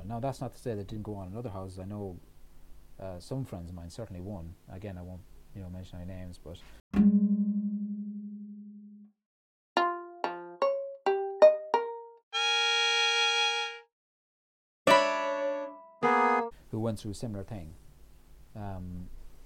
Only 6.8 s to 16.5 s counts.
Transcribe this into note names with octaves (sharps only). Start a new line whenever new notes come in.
G3 G#3
F4
F3
C#5
G4
D#5
A#4
A#4 G#5
D4 C#5 D5 E5 B5
A#3 B3 G#4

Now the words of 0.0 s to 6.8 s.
Now that's not to say that it didn't go on in other houses. I know uh, some friends of mine, certainly one. Again, I won't you know mention any names, but